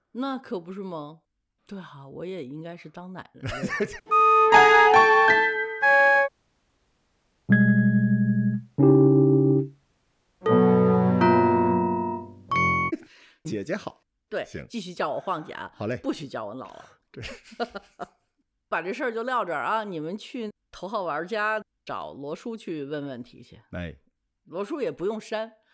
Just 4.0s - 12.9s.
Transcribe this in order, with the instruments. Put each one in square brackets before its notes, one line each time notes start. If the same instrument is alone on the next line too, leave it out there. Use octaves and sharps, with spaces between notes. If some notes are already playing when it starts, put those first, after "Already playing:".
[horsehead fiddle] A4 [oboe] D#6
[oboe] G#4 [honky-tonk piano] F#5 G#5 A#5
[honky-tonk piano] G5 C#6 [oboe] A5
[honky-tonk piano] G6 B6
[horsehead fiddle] C#5 [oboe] G#5
[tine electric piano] B2 G3 G#3 G#6
C#3 C#4 D#4 E4 G4
[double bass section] G2 B2 F#3 [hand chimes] A4
[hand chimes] A#3 F4 A#5
[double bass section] F1 [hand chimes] C#6 C#7